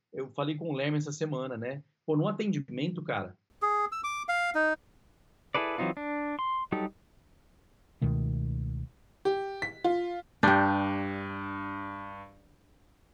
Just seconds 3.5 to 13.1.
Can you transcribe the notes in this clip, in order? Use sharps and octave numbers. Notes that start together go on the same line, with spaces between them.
G#4
E6
D6
F5
D#4
E4 G#4 A4 B4 D5
E3 F#3 C4 D#4 F4
D4
C6
F#3 G3 D#4 G4 A4
C#2 B2 D#3 A3
G4
B6
F4
G2 D4 G4 G6